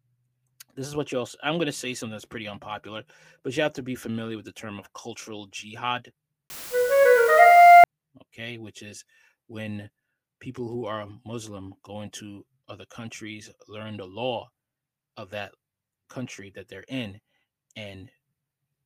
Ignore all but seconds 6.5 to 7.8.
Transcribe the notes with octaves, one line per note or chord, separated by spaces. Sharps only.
B4
C#5
B4
A#4
D#5
F5